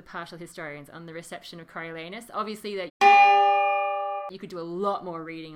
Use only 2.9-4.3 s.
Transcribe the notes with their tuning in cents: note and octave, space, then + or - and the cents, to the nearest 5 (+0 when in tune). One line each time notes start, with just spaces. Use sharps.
G4 +45 D5 +0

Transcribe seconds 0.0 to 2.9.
Partial Historians on the reception of Coriolanus. Obviously, that